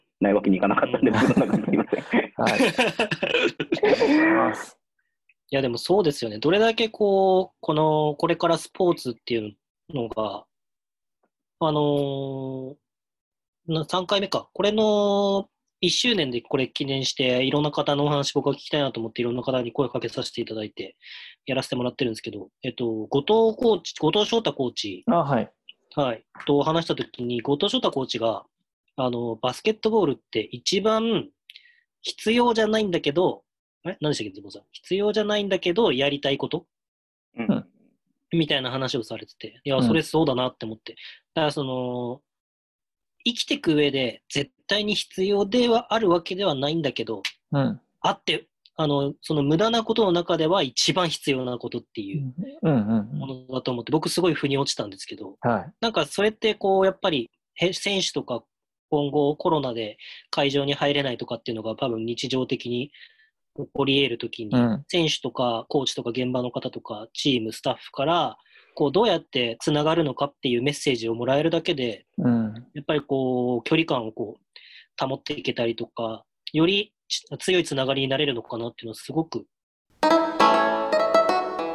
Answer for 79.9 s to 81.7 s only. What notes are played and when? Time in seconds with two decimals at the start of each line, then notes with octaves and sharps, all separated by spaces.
80.03 D#4
80.10 E4
80.40 E3 A3 C#4 E4
80.54 C#5
80.93 D#5
81.00 E5
81.14 E5
81.29 F#4
81.59 E3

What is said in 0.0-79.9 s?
ないわけにいかなかったんで、僕の中ですみません。はい。ありがとうございます。いや、でもそうですよね。どれだけこう、この、これからスポーツっていうのが、あのーな3回目か。これの 1周年でこれ記念して、いろんな方のお話僕は聞きたいなと思って、いろんな方に声かけさせていただいて、やらせてもらってるんですけど、えっと、後藤コーチ、後藤翔太コーチ、あ、はい。はい、と話したときに、後藤翔太コーチが、あの、バスケットボールって一番必要じゃないんだけど、え何でしたっけ、ズボンさん？必要じゃないんだけど、やりたいこと？うんみたいな話をされてて、いや、うんそれそうだなって思って。だから、その、生きていく上で絶対に必要ではあるわけではないんだけど、うん。あって、あの、その無駄なことの中では一番必要なことっていうものだと思って、僕すごい腑に落ちたんですけど、うん。はい。なんかそれってこう、やっぱり、へ選手とか今後コロナで会場に入れないとかっていうのが多分日常的に起こり得るときに、うん。選手とかコーチとか現場の方とかチーム、スタッフから、こうどうやってつながるのかっていうメッセージをもらえるだけで、うん。やっぱりこう、距離感をこう、保っていけたりとか、よりち強いつながりになれるのかなっていうのはすごく